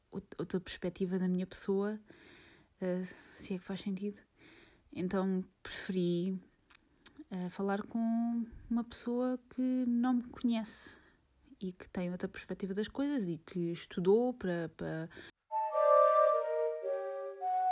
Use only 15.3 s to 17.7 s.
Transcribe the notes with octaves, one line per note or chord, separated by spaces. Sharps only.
D#5 A5
C5 D5 D#5 D6
A#4 D#5
G4 C#5
F#5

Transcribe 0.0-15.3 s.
outra perspectiva da minha pessoa, uh, se é que faz sentido. Então preferi uh, falar com uma pessoa que não me conhece e que tem outra perspectiva das coisas e que estudou para, para,